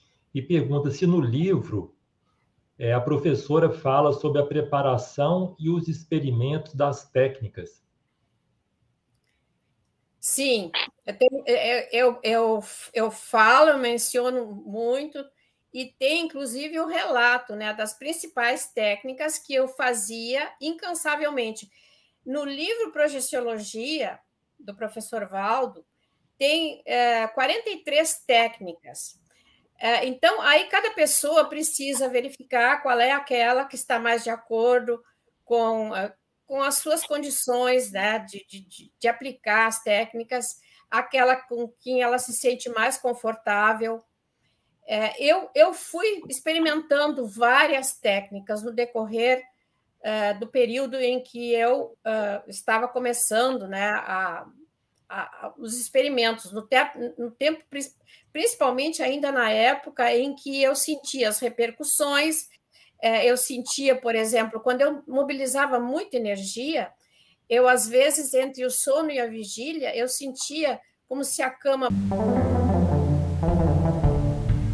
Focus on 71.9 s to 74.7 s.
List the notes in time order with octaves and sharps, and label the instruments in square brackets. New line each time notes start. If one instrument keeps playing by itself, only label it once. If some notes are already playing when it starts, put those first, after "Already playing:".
Already playing: [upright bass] G2
[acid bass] G3
A3
B3
[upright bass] F2 [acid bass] C4
[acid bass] B3
G3
F3
D3
E3
[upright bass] F2 [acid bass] F3
[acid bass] E3
D3
E3
[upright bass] A2 [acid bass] D3
[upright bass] A2